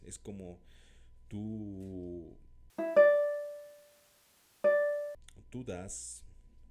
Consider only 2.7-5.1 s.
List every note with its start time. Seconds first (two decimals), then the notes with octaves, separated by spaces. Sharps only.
2.78 E4
2.96 D5
4.64 D5